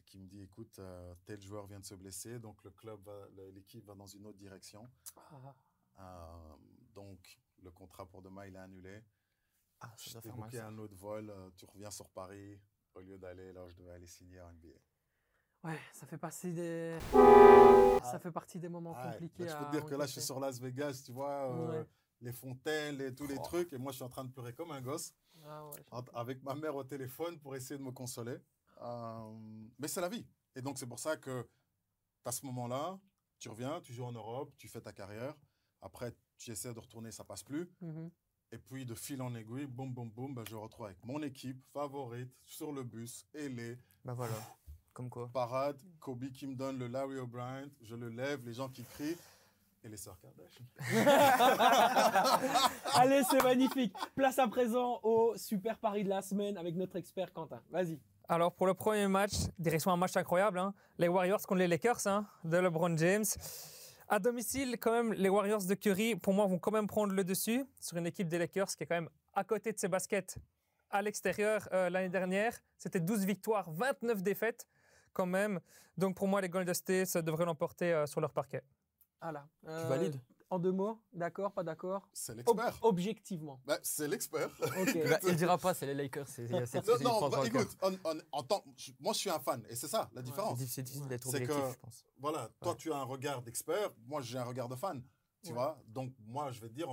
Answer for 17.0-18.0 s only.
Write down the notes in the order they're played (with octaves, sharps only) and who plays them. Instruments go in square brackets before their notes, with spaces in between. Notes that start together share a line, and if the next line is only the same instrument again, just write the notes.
[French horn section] A#2 B3 G4 G#4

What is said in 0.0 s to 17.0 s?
qui me dit écoute, euh, tel joueur vient de se blesser, donc le club, l'équipe va dans une autre direction. Ah, Euh, donc le contrat pour demain il est annulé. Ah, ça Je t'ai booké un autre vol, euh, tu reviens sur Paris au lieu d'aller là où je devais aller signer en NBA. ouais, ça fait, partie des,